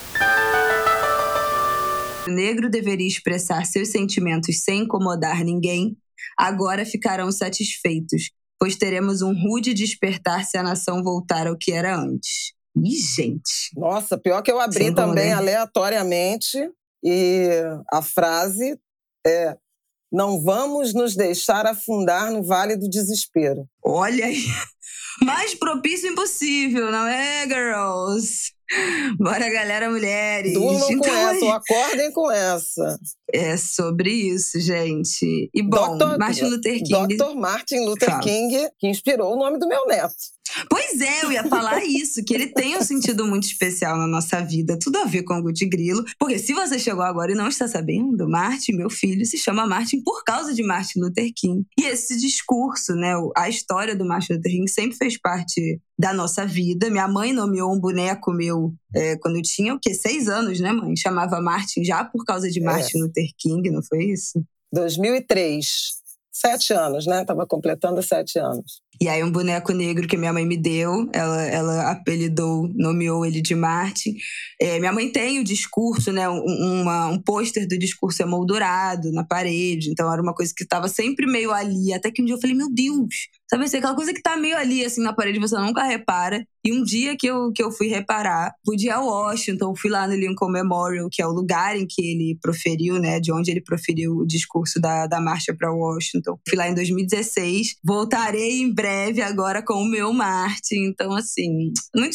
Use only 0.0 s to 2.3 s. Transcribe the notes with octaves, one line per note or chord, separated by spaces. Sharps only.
A6
A2 G5 G6
A5 A6
F#5 F#6
E5 E6
E5 E6
D5 D6
D5 D6
D5 D6
B2